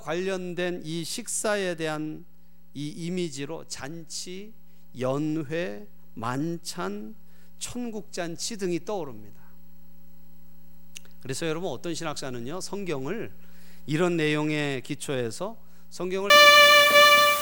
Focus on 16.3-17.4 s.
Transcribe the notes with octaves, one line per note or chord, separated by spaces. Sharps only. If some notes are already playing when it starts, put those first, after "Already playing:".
Already playing: D5
D5